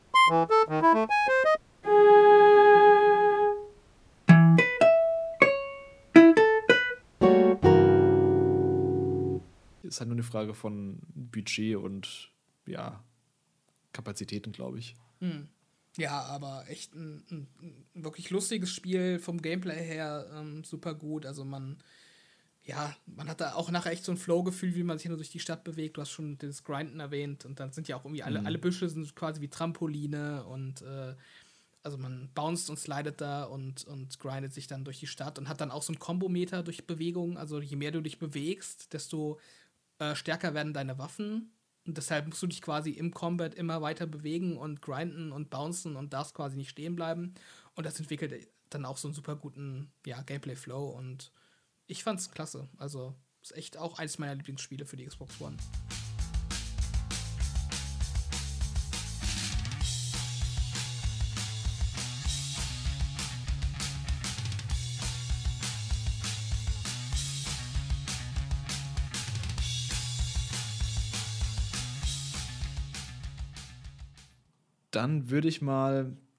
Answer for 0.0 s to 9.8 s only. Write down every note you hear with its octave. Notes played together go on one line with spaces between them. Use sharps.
C6
E3
A4
D#3
E4
A3
G#5
C5
D#5
G#4 G#5
E3
B4
E5
C#5
E4
A4
B4
G3 A3 A#3 F#4 C#5
G2 C#3 E3 F#4 G4 A#4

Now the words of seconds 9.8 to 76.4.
Ist halt nur eine Frage von Budget und ja, Kapazitäten, glaube ich. Hm. Ja, aber echt ein, ein, ein, wirklich lustiges Spiel vom Gameplay her ähm, super gut. Also man, ja, man hat da auch nachher echt so ein Flow-Gefühl, wie man sich nur durch die Stadt bewegt. Du hast schon das Grinden erwähnt und dann sind ja auch irgendwie alle, mhm. alle Büsche sind quasi wie Trampoline und äh, also man bounced und slidet da und, und grindet sich dann durch die Stadt und hat dann auch so ein Kombometer durch Bewegung. Also je mehr du dich bewegst, desto äh, stärker werden deine Waffen. Und deshalb musst du dich quasi im Combat immer weiter bewegen und grinden und bouncen und darfst quasi nicht stehen bleiben. Und das entwickelt dann auch so einen super guten ja, Gameplay-Flow. Und ich fand's klasse. Also ist echt auch eines meiner Lieblingsspiele für die Xbox One. Dann würde ich mal